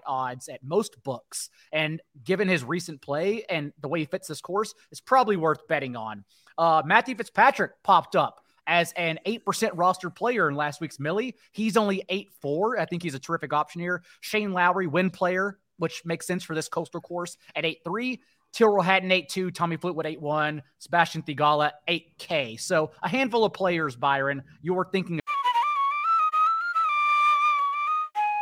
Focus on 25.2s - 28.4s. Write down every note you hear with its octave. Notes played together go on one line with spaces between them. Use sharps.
D6
C#6
B5
A#5
D6
C#6
D6
E6
D#6
D#6
E6
F6
E6
D#6
D6
C#6
D6
D#6
G#5